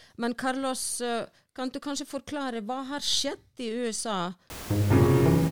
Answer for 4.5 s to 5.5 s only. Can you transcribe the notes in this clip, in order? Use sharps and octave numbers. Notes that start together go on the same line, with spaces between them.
G#2
F1 F#2 A#2 C#3
E3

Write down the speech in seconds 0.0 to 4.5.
Men Carlos, eh, kan du kanskje forklare hva har skjedd i USA